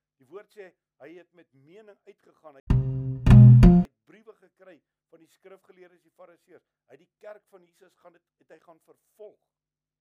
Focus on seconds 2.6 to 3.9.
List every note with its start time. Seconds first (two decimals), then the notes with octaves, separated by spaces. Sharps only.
2.70 C3
3.26 B2 G#3
3.63 F3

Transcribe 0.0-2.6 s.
Die woord sê hy het met mening uitgegaan.